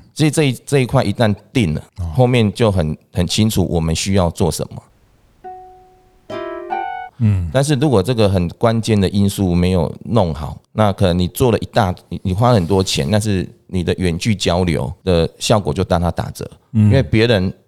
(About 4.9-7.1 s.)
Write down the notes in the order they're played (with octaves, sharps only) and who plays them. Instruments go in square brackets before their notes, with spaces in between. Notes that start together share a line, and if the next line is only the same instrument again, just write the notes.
[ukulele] F#4
[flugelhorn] E4 [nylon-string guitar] F4 G4 D#5
[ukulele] A#4 G5 A5 [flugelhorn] F#5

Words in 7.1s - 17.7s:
嗯，但是如果这个很关键的因素没有弄好，那可能你做了一大，你你花很多钱，但是你的远距交流的效果就当它打折，因为别人